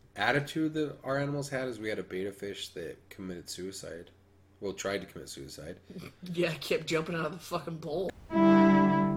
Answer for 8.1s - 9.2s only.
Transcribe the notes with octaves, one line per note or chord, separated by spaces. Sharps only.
D3 G3 E4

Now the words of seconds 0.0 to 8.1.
attitude that our animals had is we had a beta fish that committed suicide. Well, tried to commit suicide Yeah, kept jumping out of the fucking bowl.